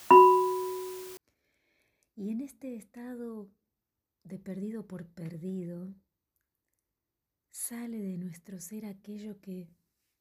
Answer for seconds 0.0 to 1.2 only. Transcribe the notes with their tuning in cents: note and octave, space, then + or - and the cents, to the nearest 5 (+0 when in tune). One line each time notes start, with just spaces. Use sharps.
F#4 +0 B5 +0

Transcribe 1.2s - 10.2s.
Y en este estado de perdido por perdido, sale de nuestro ser aquello que